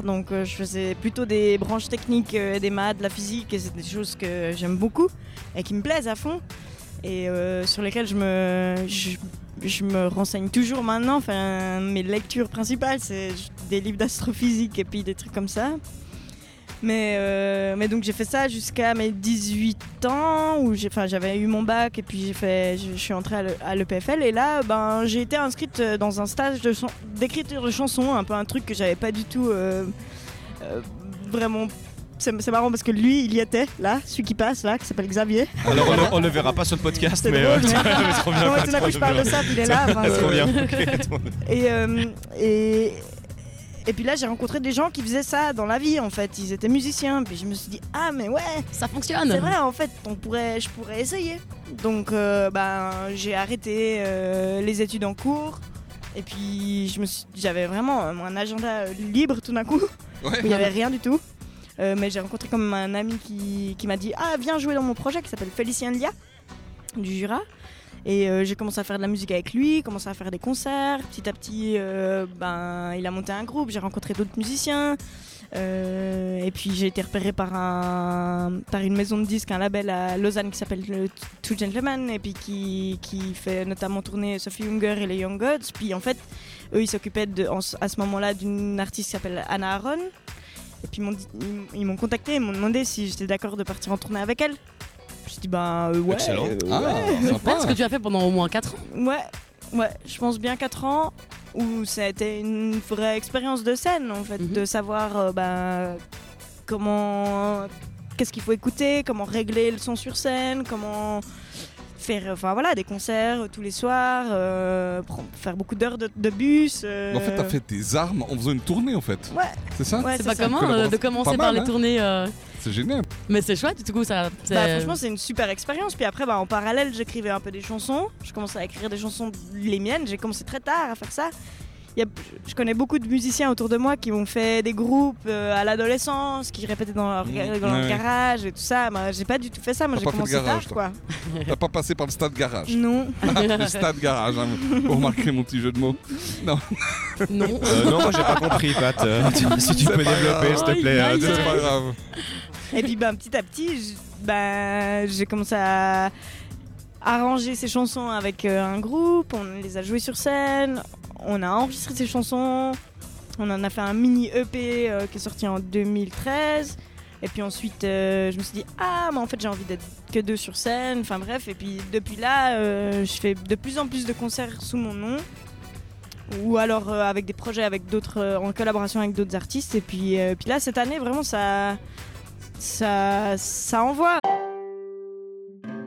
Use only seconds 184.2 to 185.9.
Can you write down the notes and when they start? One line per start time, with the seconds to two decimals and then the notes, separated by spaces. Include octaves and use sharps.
184.24 G3 G4 G5
185.64 A2 C3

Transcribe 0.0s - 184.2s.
Donc euh, je faisais plutôt des branches techniques, euh, des maths, la physique, et c'est des choses que j'aime beaucoup et qui me plaisent à fond et euh, sur lesquelles je me, je me renseigne toujours maintenant. Enfin, mes lectures principales, c'est des livres d'astrophysique et puis des trucs comme ça. Mais, euh, mais donc j'ai fait ça jusqu'à mes 18 ans où j'avais eu mon bac et puis je, suis entrée à l'E- à l'EPFL et là ben, j'ai été inscrite euh, dans un stage de d'écriture de chansons, un peu un truc que j'avais pas du tout euh, euh, vraiment. C'est, marrant parce que lui il y était là, celui qui passe là, qui s'appelle Xavier. Alors on, on le verra pas sur le podcast, mais, euh, trop bien. Tout d'un coup je parle de ça puis il est là. enfin, c'est- Trop bien. ok. Et, euh, et, et puis là, j'ai rencontré des gens qui faisaient ça dans la vie, en fait. Ils étaient musiciens. Puis je me suis dit, ah, mais ouais, Ça fonctionne c'est vrai, en fait, on pourrait, je pourrais essayer. Donc, euh, ben, j'ai arrêté euh, les études en cours. Et puis, je me suis- j'avais vraiment un agenda libre tout d'un coup, où il n'y avait rien du tout. Euh, mais j'ai rencontré comme un ami qui, qui m'a dit Ah, viens jouer dans mon projet qui s'appelle Félicien Lia, du Jura. Et euh, j'ai commencé à faire de la musique avec lui, commencé à faire des concerts. Petit à petit, euh, ben, il a monté un groupe, j'ai rencontré d'autres musiciens. Euh, et puis j'ai été repérée par, un, par une maison de disques, un label à Lausanne qui s'appelle le Two Gentlemen et puis qui, qui fait notamment tourner Sophie Hunger et les Young Gods. Puis en fait, eux ils s'occupaient à ce moment-là d'une artiste qui s'appelle Anna Aaron. Et puis ils m'ont contacté, ils m'ont demandé si j'étais d'accord de partir en tournée avec elle. J'ai dit bah euh, ouais. Excellent. euh, Ah, ouais. sympa. Ce que tu as fait pendant au moins 4 ans. Ouais, ouais, je pense bien 4 ans où ça a été une vraie expérience de scène en fait, Mhm. de savoir euh, bah, comment. Qu'est-ce qu'il faut écouter, comment régler le son sur scène, comment faire enfin voilà des concerts euh, tous les soirs, euh, prendre- faire beaucoup d'heures de, de bus. euh, En fait, t'as fait tes armes en faisant une tournée en fait. Ouais. C'est ça Ouais, C'est c'est pas ça. commun euh, de commencer Pas par mal, les hein. tournées. euh, C'est génial. Mais c'est chouette, du coup, ça. c'est- Bah, franchement, c'est une super expérience. Puis après, bah, en parallèle, j'écrivais un peu des chansons. Je commençais à écrire des chansons, les miennes. J'ai commencé très tard à faire ça. Y a- je connais beaucoup de musiciens autour de moi qui ont fait des groupes euh, à l'adolescence, qui répétaient dans leur, Mmh. dans leur Ouais. garage et tout ça. Moi, j'ai pas du tout fait ça. Moi, j'ai pas fait de commencé garage, tard, toi. quoi. T'as pas passé par le stade garage. Non. le stade garage, hein, pour marquer mon petit jeu de mots. Non. Euh, non, moi j'ai pas compris, Pat. Euh, si tu peux développer, s'il te plaît. Aïe. C'est pas grave. Et puis ben, petit à petit, ben, j'ai commencé à arranger ces chansons avec euh, un groupe, on les a jouées sur scène, on a enregistré ces chansons, on en a fait un mini EP euh, qui est sorti en 2013. Et puis ensuite, euh, je me suis dit, ah, mais en fait, j'ai envie d'être que deux sur scène. Enfin bref, et puis depuis là, je fais de plus en plus de concerts sous mon nom. Ou alors avec des projets avec d'autres, en collaboration avec d'autres artistes. Et puis, puis là, cette année, vraiment, ça, ça, ça envoie.